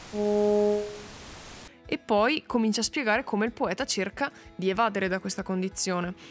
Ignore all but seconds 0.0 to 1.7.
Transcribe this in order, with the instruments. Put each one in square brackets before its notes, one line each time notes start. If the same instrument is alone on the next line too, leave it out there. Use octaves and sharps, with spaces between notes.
[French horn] G#3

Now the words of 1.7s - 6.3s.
e poi comincia a spiegare come il poeta cerca di evadere da questa condizione,